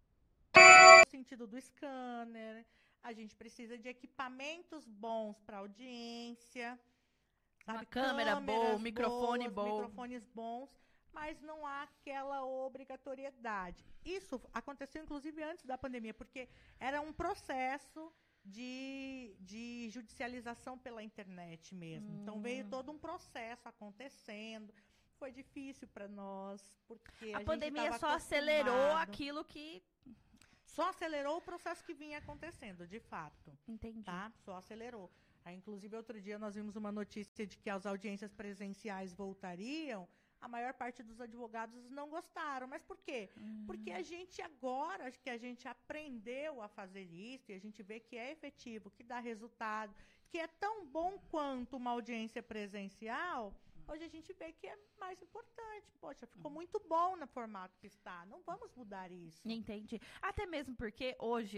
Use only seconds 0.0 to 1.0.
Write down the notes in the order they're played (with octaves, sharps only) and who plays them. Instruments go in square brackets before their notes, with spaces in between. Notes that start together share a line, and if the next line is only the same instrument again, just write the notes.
[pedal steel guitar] F#4 [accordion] E5 [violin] D7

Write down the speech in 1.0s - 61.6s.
sentido do scanner. A gente precisa de equipamentos bons para audiência. Uma sabe? câmera boa, um microfone boas, bom. Microfones bons mas não há aquela obrigatoriedade. Isso aconteceu, inclusive, antes da pandemia, porque era um processo de, de judicialização pela internet mesmo. Então, Hum. veio todo um processo acontecendo. Foi difícil para nós, porque a, A pandemia só acelerou aquilo que. Só acelerou o processo que vinha acontecendo, de fato Entendi. tá? Só acelerou. Aí, inclusive, outro dia nós vimos uma notícia de que as audiências presenciais voltariam. A maior parte dos advogados não gostaram. Mas por quê? Porque a gente agora, que a gente aprendeu a fazer isso e a gente vê que é efetivo, que dá resultado, que é tão bom quanto uma audiência presencial. Hoje a gente vê que é mais importante. Poxa, ficou muito bom no formato que está. Não vamos mudar isso. Entendi. Até mesmo porque hoje